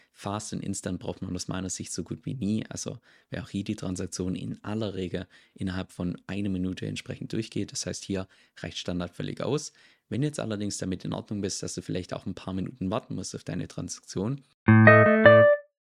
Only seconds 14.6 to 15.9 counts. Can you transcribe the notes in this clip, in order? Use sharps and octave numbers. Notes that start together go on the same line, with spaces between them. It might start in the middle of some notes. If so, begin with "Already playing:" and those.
A2
A3 D#5
A3
A2 D5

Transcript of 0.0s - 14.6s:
Fast und Instant braucht man aus meiner Sicht so gut wie nie, also wäre auch hier die Transaktion in aller Regel innerhalb von einer Minute entsprechend durchgeht. Das heißt, hier reicht Standard völlig aus. Wenn du jetzt allerdings damit in Ordnung bist, dass du vielleicht auch ein paar Minuten warten musst auf deine Transaktion,